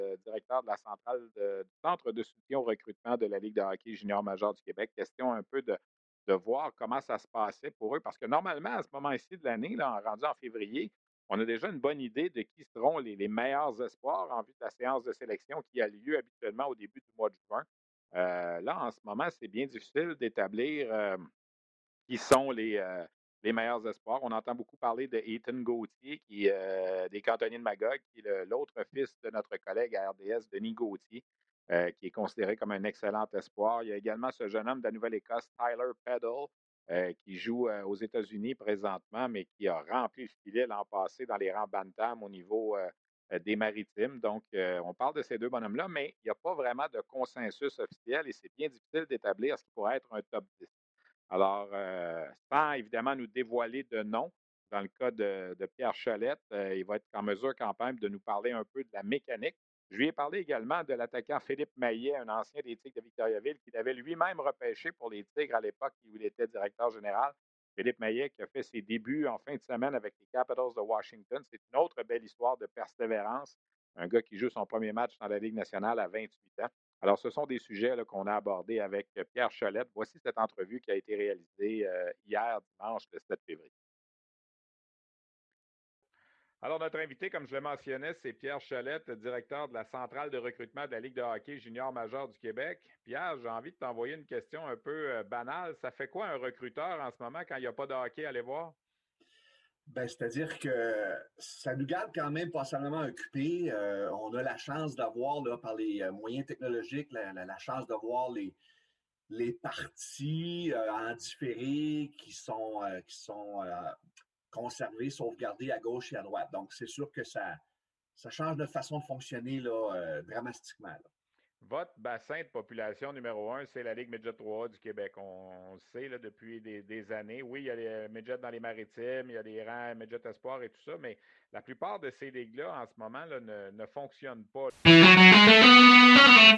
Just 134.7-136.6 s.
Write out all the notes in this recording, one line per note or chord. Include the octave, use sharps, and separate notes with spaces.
E3
F#3
F#3
G#3
A3
B3
C#4
B3
A3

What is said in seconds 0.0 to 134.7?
directeur de la centrale du Centre de soutien au recrutement de la Ligue de hockey junior majeur du Québec. Question un peu de voir comment ça se passait pour eux. Parce que normalement, à ce moment-ci de l'année, rendu en février, on a déjà une bonne idée de qui seront les, meilleurs espoirs en vue de la séance de sélection qui a lieu habituellement au début du mois de juin. Euh, là, en ce moment, c'est bien difficile d'établir euh, qui sont les, euh, les meilleurs espoirs. On entend beaucoup parler de Ethan Gauthier, qui, des cantonniers de Magog, qui est l'autre fils de notre collègue à RDS, Denis Gauthier, euh, qui est considéré comme un excellent espoir. Il y a également ce jeune homme de la Nouvelle-Écosse, Tyler Peddle, euh, qui joue euh, aux États-Unis présentement, mais qui a rempli le filet l'an passé dans les rangs Bantam au niveau des maritimes. Donc, on parle de ces deux bonhommes-là, mais il n'y a pas vraiment de consensus officiel et c'est bien difficile d'établir ce qui pourrait être un top 10. Alors, sans évidemment nous dévoiler de nom, dans le cas de, Pierre Cholette, il va être en mesure quand même de nous parler un peu de la mécanique je lui ai parlé également de l'attaquant Philippe Maillet, un ancien des Tigres de Victoriaville, qu'il avait lui-même repêché pour les Tigres à l'époque où il était directeur général. Philippe Maillet qui a fait ses débuts en fin de semaine avec les Capitals de Washington. C'est une autre belle histoire de persévérance. Un gars qui joue son premier match dans la Ligue nationale à 28 ans. Alors, ce sont des sujets qu'on a abordés avec Pierre Cholette. Voici cette entrevue qui a été réalisée euh, hier, dimanche, le 7 février. Alors, notre invité, comme je le mentionnais, c'est Pierre Chalette, directeur de la centrale de recrutement de la Ligue de hockey junior majeur du Québec. Pierre, j'ai envie de t'envoyer une question un peu euh, banale. Ça fait quoi un recruteur en ce moment quand il n'y a pas de hockey à aller voir? Ben, c'est-à-dire que ça nous garde quand même pas seulement occupés. Euh, on a la chance d'avoir, par les euh, moyens technologiques, la, chance de voir les, les parties en différé qui sont, qui sont conserver, sauvegarder à gauche et à droite. Donc, c'est sûr que ça, ça change notre façon de fonctionner là, euh, dramatiquement. Votre bassin de population numéro un, c'est la Ligue Midget 3 du Québec. On, le sait depuis des, années. Oui, il y a les Midgets dans les maritimes, il y a des rangs Midget Espoir et tout ça, mais la plupart de ces ligues-là, en ce moment, ne, fonctionnent pas.